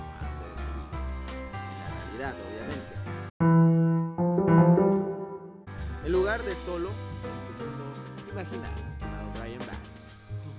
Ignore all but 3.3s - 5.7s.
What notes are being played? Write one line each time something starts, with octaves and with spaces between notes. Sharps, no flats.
E3
F3
G3
E3
F3
G3